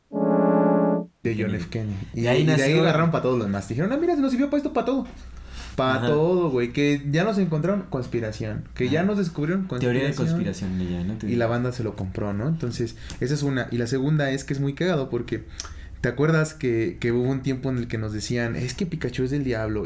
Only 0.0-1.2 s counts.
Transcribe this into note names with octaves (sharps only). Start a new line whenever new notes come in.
F3 G#3 A3 C#4 D4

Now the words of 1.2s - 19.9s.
de John Kennedy. F. Kennedy. Y, Y ahí y de ahí nació- agarraron para todos los demás. Dijeron, ah, mira, se nos sirvió para esto, para todo. Para Ajá. todo, güey. Que ya nos encontraron conspiración. Que ya nos descubrieron conspiración. Teoría de conspiración de ¿no? Y la banda se lo compró, ¿no? Entonces, esa es una. Y la segunda es que es muy cagado porque. ¿Te acuerdas que, que hubo un tiempo en el que nos decían, es que Pikachu es del diablo?